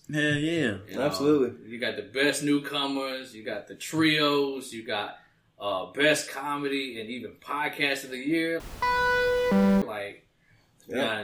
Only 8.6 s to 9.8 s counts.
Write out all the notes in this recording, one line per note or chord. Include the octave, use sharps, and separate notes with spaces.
B4
G3